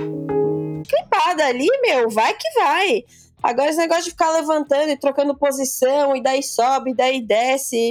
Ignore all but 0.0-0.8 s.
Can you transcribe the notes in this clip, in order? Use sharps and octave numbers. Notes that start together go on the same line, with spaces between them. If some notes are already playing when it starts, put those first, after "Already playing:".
Already playing: D#3 G#4
C#4
G#4
D#3